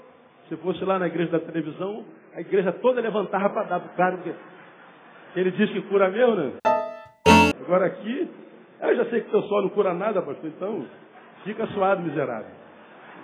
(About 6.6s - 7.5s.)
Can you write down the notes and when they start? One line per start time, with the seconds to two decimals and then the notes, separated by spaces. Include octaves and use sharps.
6.65 D#5 E5 A5
7.26 F2 A3 C#4 D4 A4 A#5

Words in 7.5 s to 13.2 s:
Agora aqui, eu já sei que teu sol não cura nada, pastor, então fica suado, miserável.